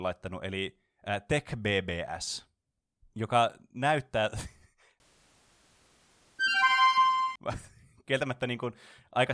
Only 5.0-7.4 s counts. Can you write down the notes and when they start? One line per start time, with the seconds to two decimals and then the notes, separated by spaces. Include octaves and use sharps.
6.40 G6
6.47 F6
6.55 G5
6.63 C6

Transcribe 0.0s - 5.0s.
laittanut, eli äh, TechBBS, joka näyttää